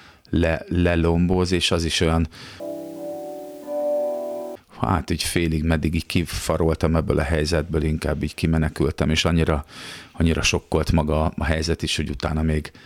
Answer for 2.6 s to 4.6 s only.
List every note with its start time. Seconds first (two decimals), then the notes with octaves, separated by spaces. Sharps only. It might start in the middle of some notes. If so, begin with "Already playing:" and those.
Already playing: G2 E3 G3
2.94 F#2 D3 F#3
3.62 B2 G3 B3 D4
3.79 D4 F#4
3.97 E4 G4
4.14 F#4 A4
4.31 F#3 G4 B4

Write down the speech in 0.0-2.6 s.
le, lelomboz, és az is olyan,